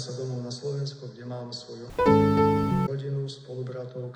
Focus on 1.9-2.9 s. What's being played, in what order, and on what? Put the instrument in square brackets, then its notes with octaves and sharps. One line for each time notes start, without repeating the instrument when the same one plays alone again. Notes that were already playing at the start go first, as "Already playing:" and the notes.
[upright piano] B4
[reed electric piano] G#2 D#3 G#3 C#4 [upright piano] A4
[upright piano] A4
[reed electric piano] C#3 F#3